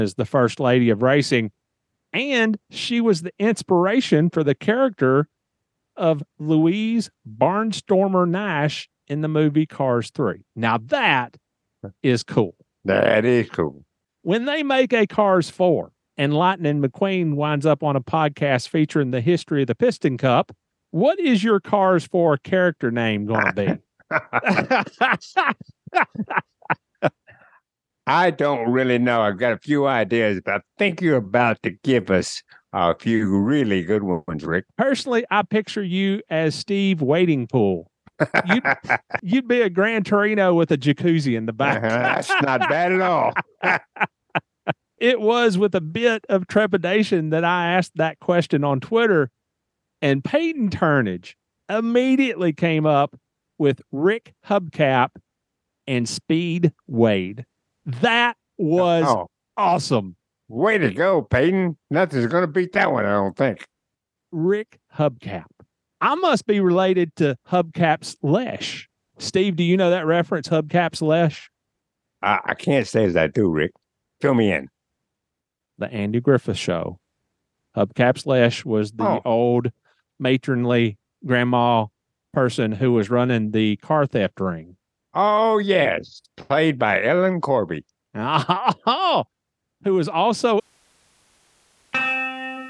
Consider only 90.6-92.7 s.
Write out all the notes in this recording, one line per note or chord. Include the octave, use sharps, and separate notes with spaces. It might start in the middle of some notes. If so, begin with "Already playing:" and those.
C4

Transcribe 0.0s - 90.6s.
as the first lady of racing, and she was the inspiration for the character of Louise Barnstormer Nash in the movie Cars 3. Now that is cool. That is cool. When they make a Cars 4 and Lightning McQueen winds up on a podcast featuring the history of the Piston Cup, what is your Cars 4 character name going to be? I don't really know. I've got a few ideas, but I think you're about to give us a few really good ones, Rick. Personally, I picture you as Steve Wading Pool. You'd, you'd be a Grand Torino with a jacuzzi in the back. Uh-huh, that's not bad at all. it was with a bit of trepidation that I asked that question on Twitter, and Peyton Turnage immediately came up with Rick Hubcap and Speed Wade. That was Oh, awesome. Way to go, Peyton. Nothing's going to beat that one, I don't think. Rick Hubcap. I must be related to Hubcap's Lesh. Steve, do you know that reference, Hubcap's Lesh? I, I can't say as I do, Rick. Fill me in. The Andy Griffith Show. Hubcap's Lesh was the Oh. old matronly grandma person who was running the car theft ring. Oh, yes. Played by Ellen Corby. Oh, who was also